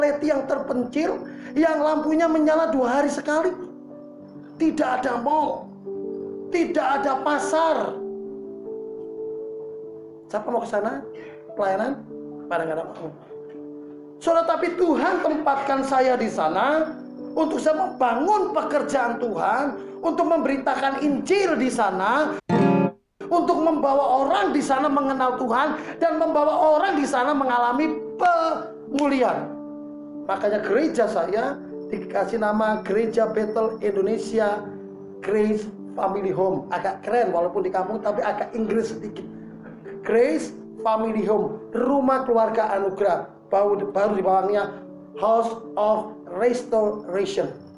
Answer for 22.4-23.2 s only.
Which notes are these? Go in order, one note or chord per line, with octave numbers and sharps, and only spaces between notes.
C#3 F3 G3 A#3 C#4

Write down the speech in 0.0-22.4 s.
Leti yang terpencil yang lampunya menyala dua hari sekali. Tidak ada mall, tidak ada pasar. Siapa mau ke sana? Pelayanan? Pada nggak ada mau. Saudara, tapi Tuhan tempatkan saya di sana untuk saya membangun pekerjaan Tuhan, untuk memberitakan Injil di sana,